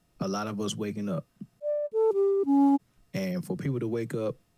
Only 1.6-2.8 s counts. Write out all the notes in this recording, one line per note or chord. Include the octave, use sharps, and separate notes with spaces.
D5
A4
G4
C#4